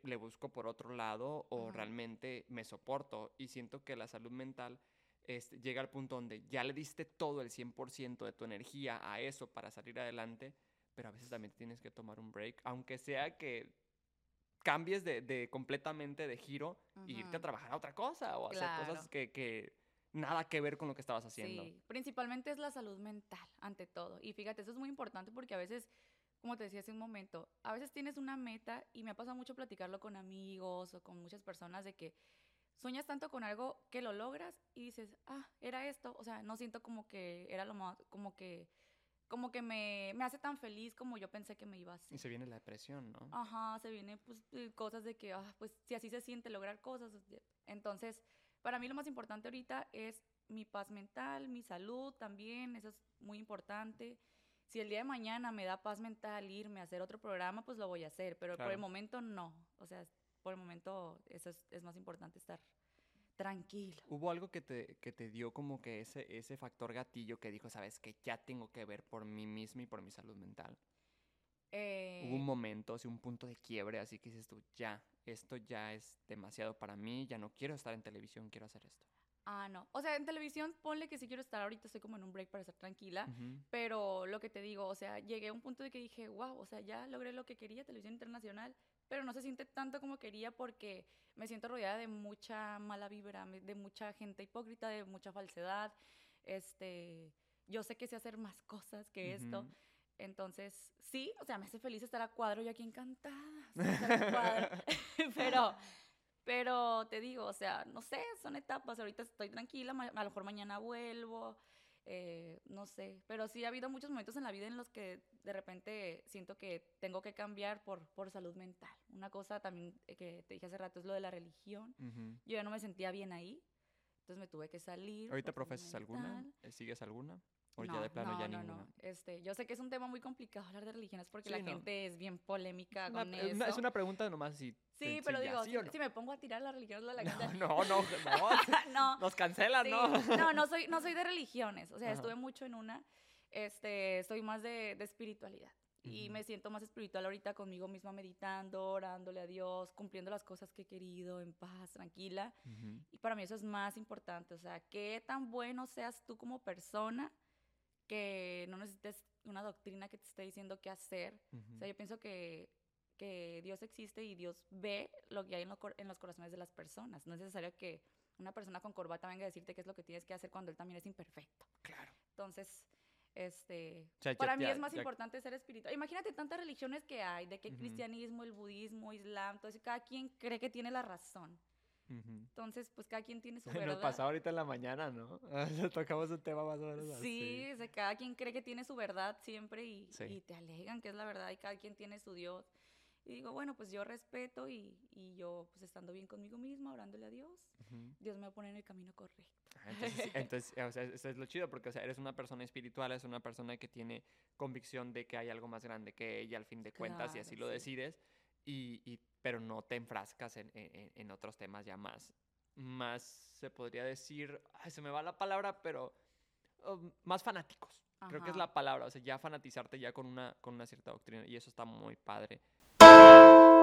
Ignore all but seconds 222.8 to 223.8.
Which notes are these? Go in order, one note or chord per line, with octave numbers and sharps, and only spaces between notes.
E4 A4 C5